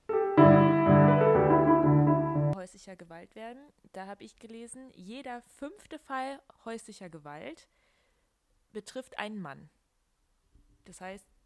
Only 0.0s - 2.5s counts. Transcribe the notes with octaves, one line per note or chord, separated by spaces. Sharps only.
A4
G4
D3 E4
G2
G2 D3
B4
A4
D2 D3 G4
E4
E4
D2 D3 D4
E4
D3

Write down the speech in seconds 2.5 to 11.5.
häuslicher Gewalt werden. Da habe ich gelesen, jeder fünfte Fall häuslicher Gewalt betrifft einen Mann. Das heißt,